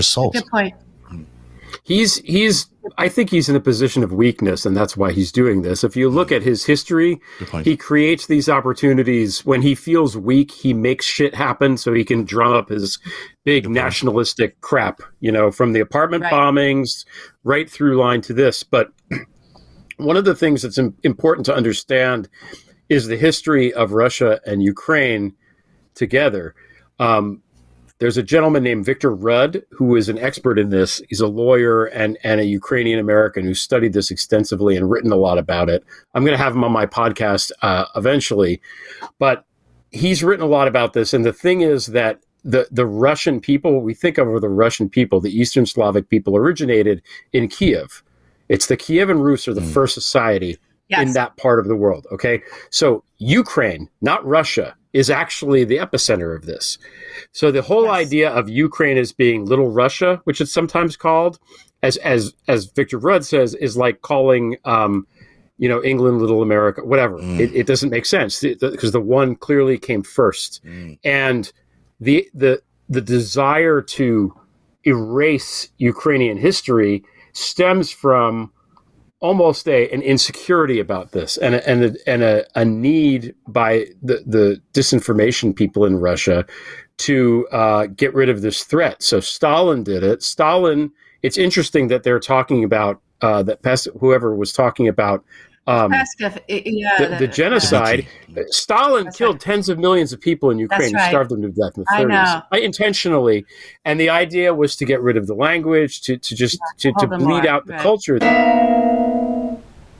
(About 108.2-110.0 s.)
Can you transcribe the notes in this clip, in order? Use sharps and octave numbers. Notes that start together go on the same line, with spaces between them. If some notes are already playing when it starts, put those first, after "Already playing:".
A#3 B3 D#4 A#4 E5 F5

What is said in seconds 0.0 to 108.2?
assault. Good point. He's he's I think he's in a position of weakness, and that's why he's doing this. If you look at his history, he creates these opportunities when he feels weak. He makes shit happen so he can drum up his big nationalistic crap. You know, from the apartment Right. bombings right through line to this. But one of the things that's important to understand is the history of Russia and Ukraine together. Um, there's a gentleman named Victor Rud who is an expert in this. He's a lawyer and, and a Ukrainian American who studied this extensively and written a lot about it. I'm going to have him on my podcast uh, eventually, but he's written a lot about this. And the thing is that the, the Russian people, we think of are the Russian people, the Eastern Slavic people originated in Kiev. It's the Kievan Rus are the first society in that part of the world. Okay. So Ukraine, not Russia, is actually the epicenter of this. So the whole Yes. idea of Ukraine as being little Russia, which it's sometimes called, as as as Victor Rud says, is like calling um, you know, England little America, whatever. It, it doesn't make sense because the one clearly came first. And the the the desire to erase Ukrainian history stems from almost a an insecurity about this and a, and a, and a, a need by the the disinformation people in Russia to uh, get rid of this threat. So Stalin did it. Stalin. It's interesting that they're talking about uh, that. Pes- whoever was talking about. Um, Peskov, yeah, the, the genocide. Stalin That's killed right. tens of millions of people in Ukraine That's and starved them to death in the I 30s know. I- intentionally. And the idea was to get rid of the language, to, to just to, to hold bleed more, out the right. culture